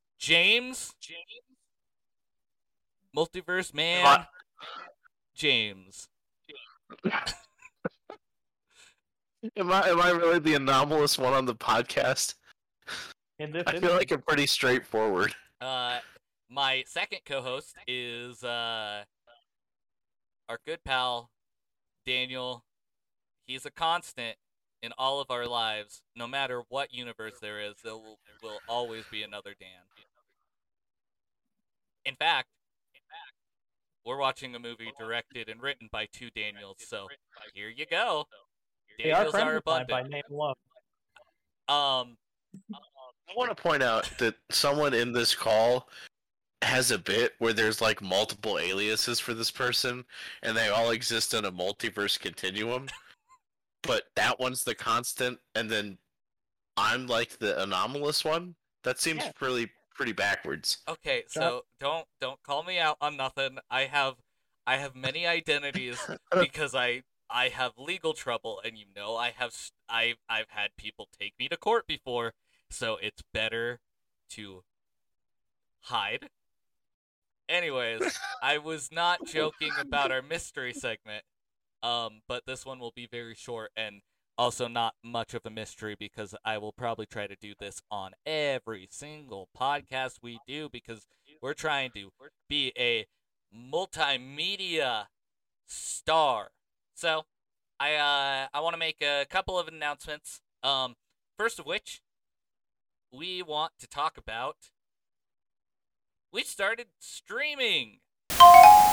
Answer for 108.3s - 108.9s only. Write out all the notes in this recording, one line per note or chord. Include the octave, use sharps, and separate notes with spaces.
F5 C6
F#5
G#5